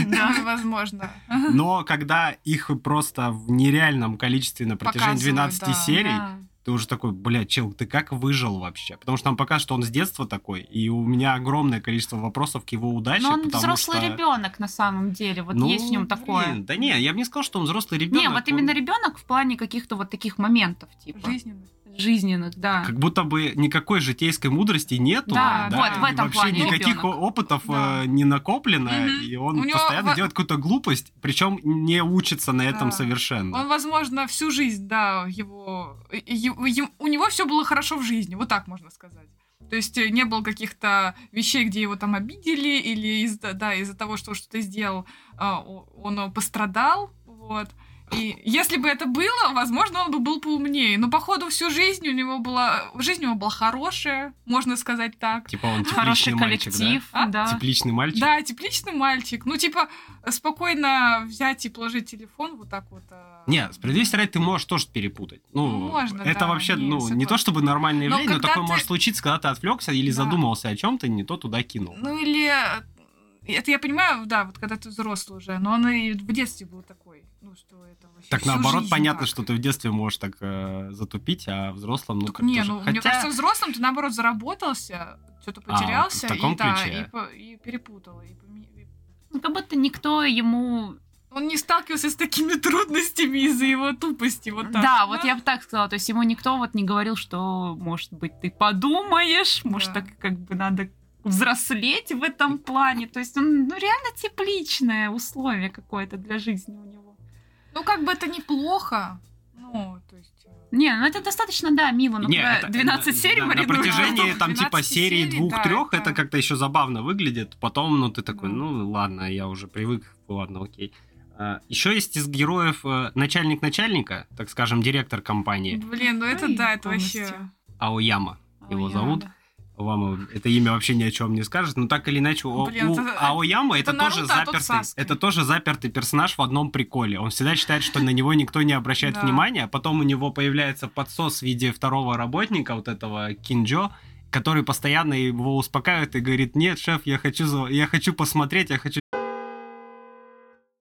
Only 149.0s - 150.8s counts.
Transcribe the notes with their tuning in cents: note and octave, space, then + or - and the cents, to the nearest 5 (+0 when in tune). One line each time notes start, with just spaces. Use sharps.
A#3 +0 G#4 -40 B4 +40